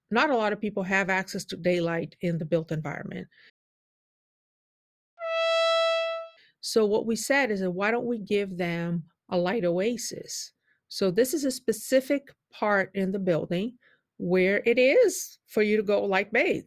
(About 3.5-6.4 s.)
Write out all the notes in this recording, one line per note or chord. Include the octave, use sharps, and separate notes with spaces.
E5